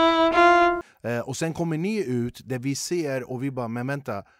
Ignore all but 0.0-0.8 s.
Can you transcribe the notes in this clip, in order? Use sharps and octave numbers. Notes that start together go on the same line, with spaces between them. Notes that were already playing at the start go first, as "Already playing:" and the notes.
Already playing: E4
F4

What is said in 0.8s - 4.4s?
Eh, och sen kommer ni ut där vi ser och vi bara, men vänta,